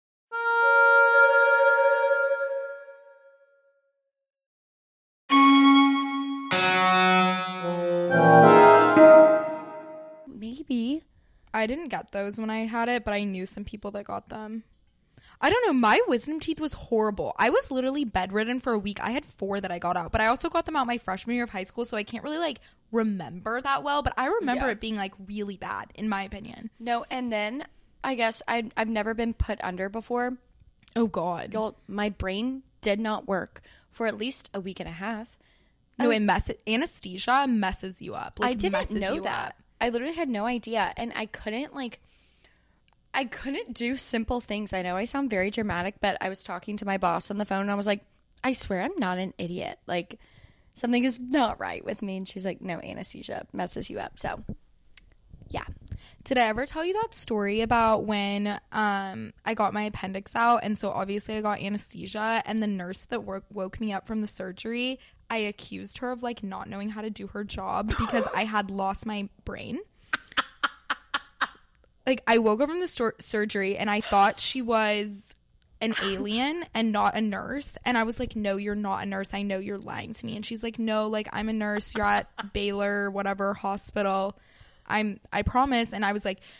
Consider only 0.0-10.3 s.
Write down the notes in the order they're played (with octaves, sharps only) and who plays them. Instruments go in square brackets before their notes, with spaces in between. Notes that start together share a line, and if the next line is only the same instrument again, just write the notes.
[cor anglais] A#4
[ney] C#5
[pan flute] C#4 [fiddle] C#6
[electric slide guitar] F#3
[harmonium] F3
A#2 E3 C#4 G5
D#4 F4 G#4 E5 F5
[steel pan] D#4